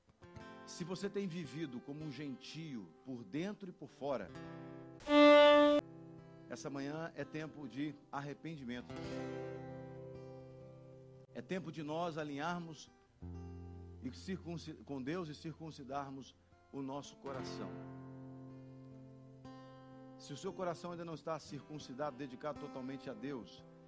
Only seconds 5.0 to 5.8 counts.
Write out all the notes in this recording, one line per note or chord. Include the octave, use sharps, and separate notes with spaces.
D4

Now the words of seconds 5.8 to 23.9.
essa manhã é tempo de arrependimento. É tempo de nós alinharmos com Deus e circuncidarmos o nosso coração. Se o seu coração ainda não está circuncidado, dedicado totalmente a Deus,